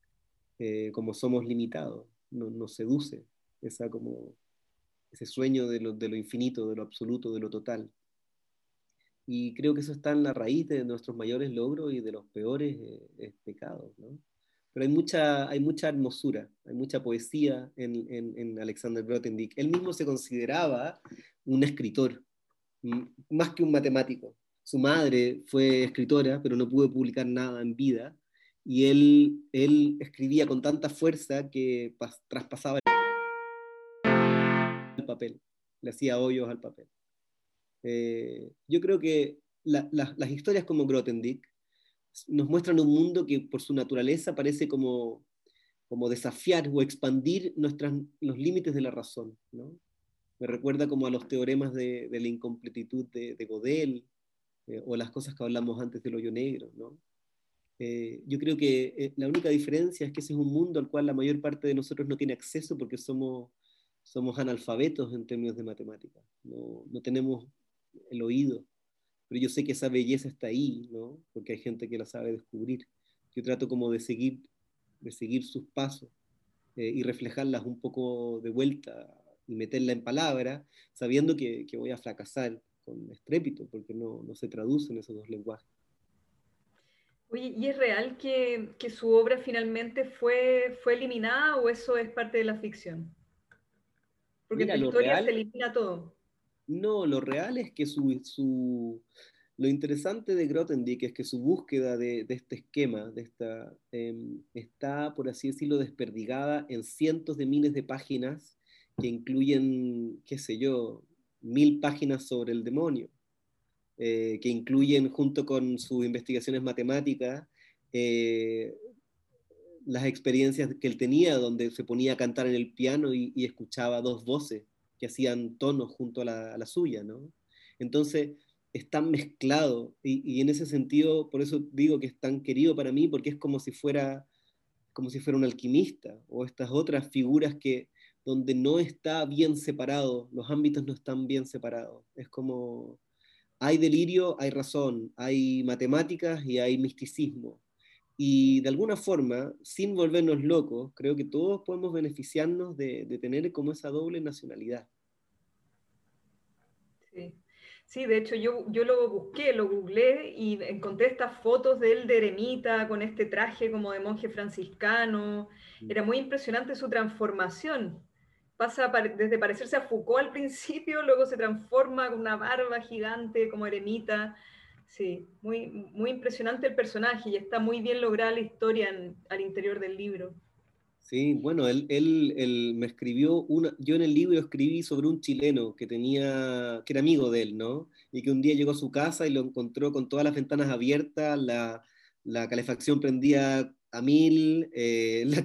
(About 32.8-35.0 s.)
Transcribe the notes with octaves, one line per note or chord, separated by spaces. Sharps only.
A#4
C3 F3 A3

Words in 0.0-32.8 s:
Eh, como somos limitados, nos seduce esa como ese sueño de lo, infinito, de lo absoluto, de lo total. Y creo que eso está en la raíz de nuestros mayores logros y de los peores eh, pecados, ¿no? Pero hay mucha, hay mucha hermosura, hay mucha poesía en, Alexander Grothendieck. Él mismo se consideraba un escritor, más que un matemático. Su madre fue escritora, pero no pudo publicar nada en vida, y él escribía con tanta fuerza que traspasaba